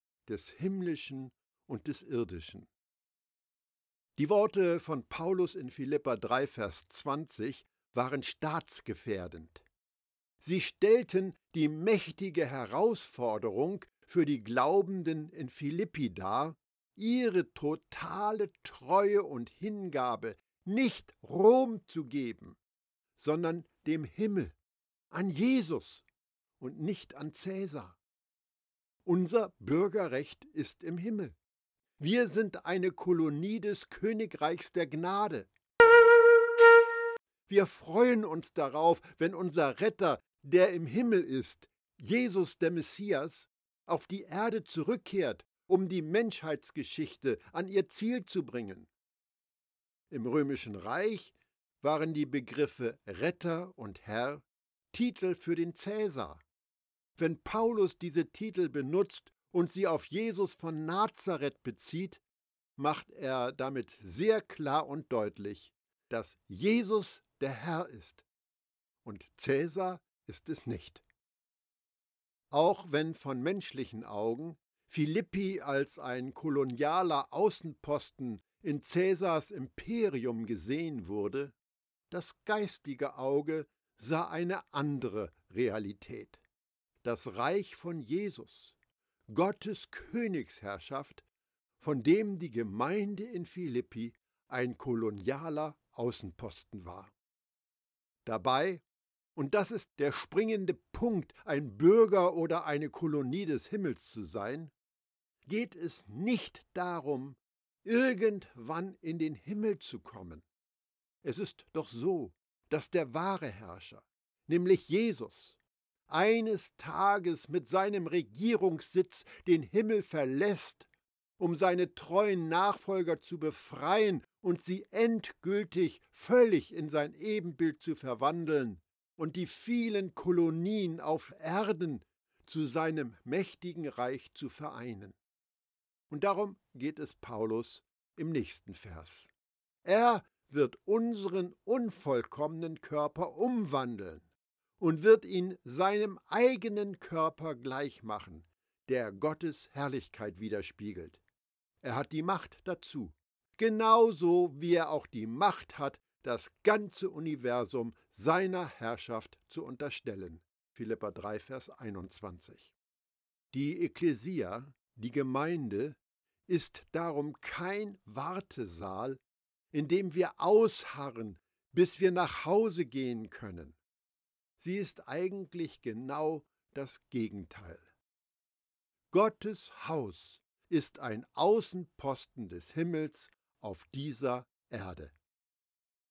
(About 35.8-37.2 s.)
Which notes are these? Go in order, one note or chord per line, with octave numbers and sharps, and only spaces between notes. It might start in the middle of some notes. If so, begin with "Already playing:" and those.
Already playing: A#4
A#4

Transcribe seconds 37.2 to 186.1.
Wir freuen uns darauf, wenn unser Retter, der im Himmel ist, Jesus der Messias, auf die Erde zurückkehrt, um die Menschheitsgeschichte an ihr Ziel zu bringen. Im römischen Reich waren die Begriffe Retter und Herr Titel für den Cäsar. Wenn Paulus diese Titel benutzt und sie auf Jesus von Nazareth bezieht, macht er damit sehr klar und deutlich, dass Jesus der Herr ist und Cäsar ist es nicht. Auch wenn von menschlichen Augen Philippi als ein kolonialer Außenposten in Cäsars Imperium gesehen wurde, das geistige Auge sah eine andere Realität. Das Reich von Jesus, Gottes Königsherrschaft, von dem die Gemeinde in Philippi ein kolonialer Außenposten war. Dabei, und das ist der springende Punkt, ein Bürger oder eine Kolonie des Himmels zu sein, geht es nicht darum, irgendwann in den Himmel zu kommen. Es ist doch so, dass der wahre Herrscher, nämlich Jesus, eines Tages mit seinem Regierungssitz den Himmel verlässt, um seine treuen Nachfolger zu befreien und sie endgültig völlig in sein Ebenbild zu verwandeln und die vielen Kolonien auf Erden zu seinem mächtigen Reich zu vereinen. Und darum geht es Paulus im nächsten Vers. Er wird unseren unvollkommenen Körper umwandeln und wird ihn seinem eigenen Körper gleichmachen, der Gottes Herrlichkeit widerspiegelt. Er hat die Macht dazu, genauso wie er auch die Macht hat, das ganze Universum seiner Herrschaft zu unterstellen. Philippa 3, Vers 21. Die Ekklesia, die Gemeinde, ist darum kein Wartesaal, in dem wir ausharren, bis wir nach Hause gehen können. Sie ist eigentlich genau das Gegenteil. Gottes Haus ist ein Außenposten des Himmels auf dieser Erde.